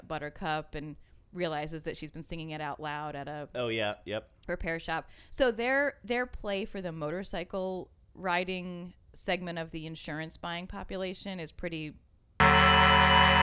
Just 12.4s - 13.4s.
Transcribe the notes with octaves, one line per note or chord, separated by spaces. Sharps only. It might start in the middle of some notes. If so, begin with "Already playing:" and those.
Already playing: D#2 D3 F#3
B5